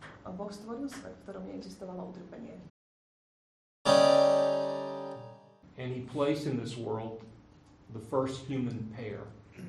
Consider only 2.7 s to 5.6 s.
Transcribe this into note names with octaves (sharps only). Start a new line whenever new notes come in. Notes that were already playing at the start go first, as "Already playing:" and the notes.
D3 G3 C#4 D#4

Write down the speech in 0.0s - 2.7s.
A Boh stvoril svet, v ktorom neexistovalo utrpenie.